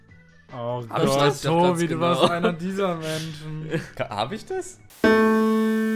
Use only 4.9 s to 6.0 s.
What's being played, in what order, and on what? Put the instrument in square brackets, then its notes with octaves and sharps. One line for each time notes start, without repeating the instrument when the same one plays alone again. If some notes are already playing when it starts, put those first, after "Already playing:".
[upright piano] A3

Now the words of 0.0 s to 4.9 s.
Oh Hab Gott, Tobi, du genau. warst einer dieser Menschen. Habe ich das?